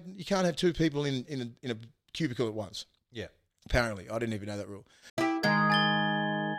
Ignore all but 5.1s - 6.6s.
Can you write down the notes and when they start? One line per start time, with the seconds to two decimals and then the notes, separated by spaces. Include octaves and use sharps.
5.18 E4 G4
5.43 D#3 G#3 G#4 G#6
5.70 G#5 A6 G7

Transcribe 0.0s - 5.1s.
You can't have two people in in a, in a cubicle at once. Yeah. Apparently, I didn't even know that rule.